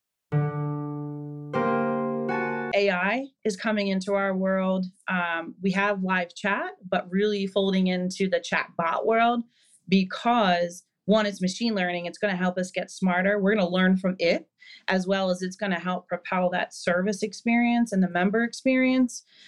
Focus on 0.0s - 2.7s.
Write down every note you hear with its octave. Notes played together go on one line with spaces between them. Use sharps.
D3
A#3 G4 C5
F#4 G#5 A5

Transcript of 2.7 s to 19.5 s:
AI is coming into our world. Um, we have live chat, but really folding into the chat bot world because one, it's machine learning. It's going to help us get smarter. We're going to learn from it, as well as it's going to help propel that service experience and the member experience.